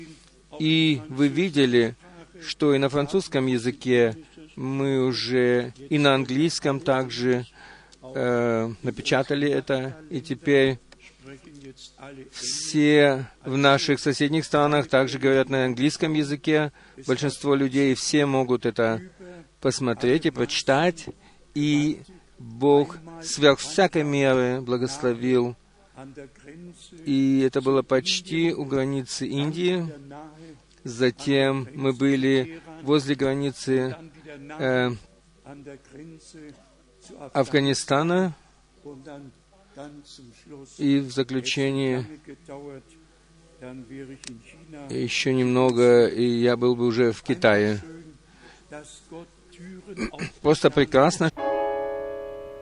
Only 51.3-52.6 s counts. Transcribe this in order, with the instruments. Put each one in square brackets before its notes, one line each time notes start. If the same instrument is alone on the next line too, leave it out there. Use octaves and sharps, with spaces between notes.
[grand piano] D4 E4 G#4 C#5 G#5